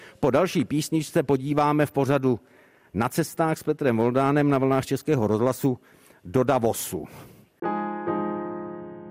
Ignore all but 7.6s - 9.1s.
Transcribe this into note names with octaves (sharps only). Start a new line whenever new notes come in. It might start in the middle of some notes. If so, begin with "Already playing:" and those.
F3 G#3 D#4 G#4
F3 G#3 D#4 G#4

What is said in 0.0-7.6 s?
po další písničce podíváme v pořadu na cestách s Petrem Voldánem na vlnách Českého rozhlasu do Davosu.